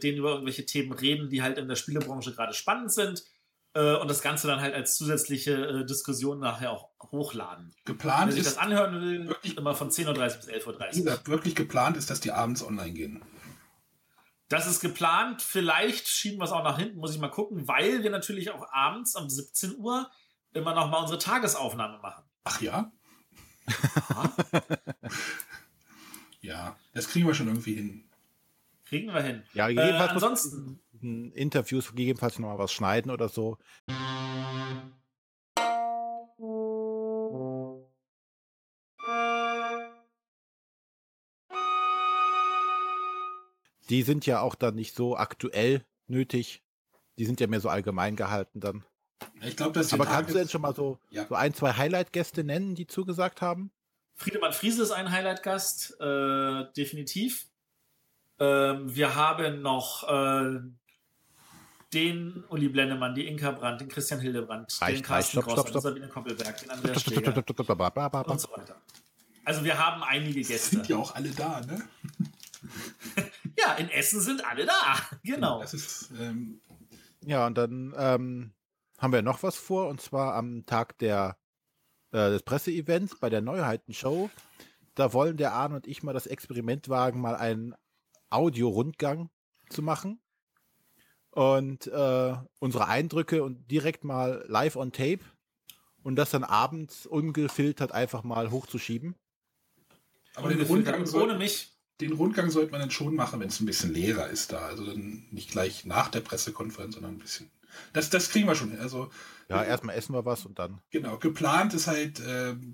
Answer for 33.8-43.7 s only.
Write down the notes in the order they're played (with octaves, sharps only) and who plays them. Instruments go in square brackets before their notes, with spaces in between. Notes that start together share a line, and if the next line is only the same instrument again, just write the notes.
[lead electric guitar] C3
[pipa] A#3
[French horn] A3
C3
[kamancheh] A#3 D6
F#4 D#6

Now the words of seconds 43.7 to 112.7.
Die sind ja auch dann nicht so aktuell nötig. Die sind ja mehr so allgemein gehalten dann. Ich glaube, die Aber kannst du jetzt schon mal so, Ja. so ein, zwei Highlight-Gäste nennen, die zugesagt haben? Friedemann Friese ist ein Highlight-Gast, äh, definitiv. Ähm, wir haben noch äh, den Uli Blennemann, die Inka Brandt, den Christian Hildebrand, den Reicht, Carsten reicht, stopp, stopp, den stopp. Sabine Koppelberg, den Andreas Steger und so weiter. Also wir haben einige Gäste. sind ja auch alle da, ne? Ja, in Essen sind alle da. Genau. Das ist, ähm, Ja, und dann ähm, haben wir noch was vor, und zwar am Tag der, äh, des Presseevents bei der Neuheitenshow. Da wollen der Arne und ich mal das Experiment wagen, mal einen Audio-Rundgang zu machen. Und äh, unsere Eindrücke und direkt mal live on tape und das dann abends ungefiltert einfach mal hochzuschieben. aber den. Rundgang, ohne soll, mich. den Rundgang sollte man dann schon machen, wenn es ein bisschen leerer ist da. Also dann nicht gleich nach der Pressekonferenz, sondern ein bisschen. Das, das kriegen wir schon. hin. Also Ja, erstmal essen wir was und dann. Genau, geplant ist halt, äh,